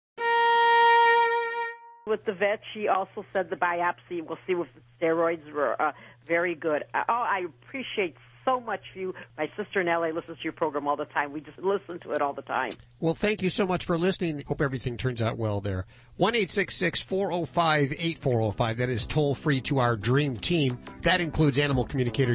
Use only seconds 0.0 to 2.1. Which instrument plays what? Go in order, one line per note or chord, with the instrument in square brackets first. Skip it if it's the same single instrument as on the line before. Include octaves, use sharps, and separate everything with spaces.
[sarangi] A#4